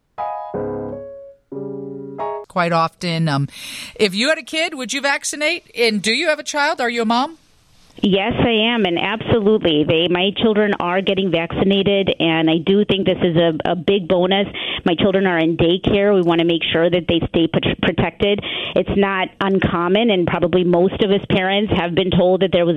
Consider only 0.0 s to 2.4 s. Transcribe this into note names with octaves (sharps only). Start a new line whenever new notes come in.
D#5 F5 F#5 G#5 B5 D#6
C#2 G#2 B3 C5
C#5
C#3 G3
G#4 D#5 E5 G#5 A#5 C#6